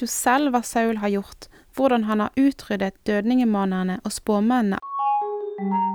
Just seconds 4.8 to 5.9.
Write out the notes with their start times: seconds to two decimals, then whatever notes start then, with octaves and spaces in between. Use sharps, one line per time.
4.82 C#6
4.99 G#5
5.21 G#4
5.41 G4
5.58 G3
5.71 A#5